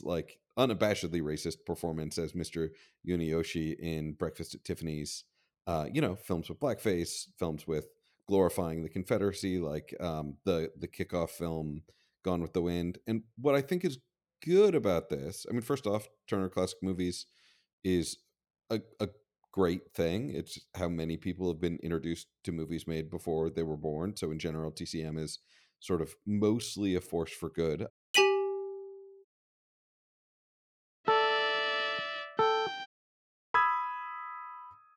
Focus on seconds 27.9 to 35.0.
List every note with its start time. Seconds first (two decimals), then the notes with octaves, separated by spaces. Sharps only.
28.14 G4 G#5 B6 D#7 F#7
31.08 A4 D5 E5
32.39 A4 G5
33.54 B5 D#6 E6 G#6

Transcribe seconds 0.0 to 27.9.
like unabashedly racist performance as Mr. Yunioshi in Breakfast at Tiffany's uh, you know, films with blackface, films with glorifying the Confederacy, like um, the the kickoff film Gone with the Wind. And what I think is good about this, I mean, first off, Turner Classic Movies is a, a great thing. It's how many people have been introduced to movies made before they were born. So in general, TCM is sort of mostly a force for good.